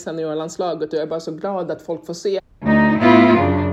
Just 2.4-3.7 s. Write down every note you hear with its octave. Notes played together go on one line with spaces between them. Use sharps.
D2 D#4
A2 B3 E4 F4
F#2 C#3 D4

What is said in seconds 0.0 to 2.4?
seniorlandslaget. Och jag är bara så glad att folk får se